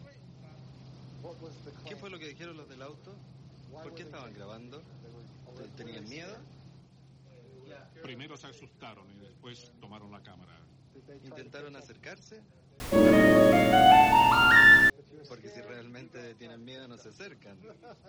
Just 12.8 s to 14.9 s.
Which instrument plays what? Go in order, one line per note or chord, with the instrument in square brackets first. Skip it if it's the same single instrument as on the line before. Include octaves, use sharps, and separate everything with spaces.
[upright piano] C2 A#2 A3 D#4 [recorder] C#5
[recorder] D#5
C#5
F5
F#5
A5
A#5
F6
A#6
A6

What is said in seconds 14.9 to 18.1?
Porque si realmente tienen miedo no se acercan.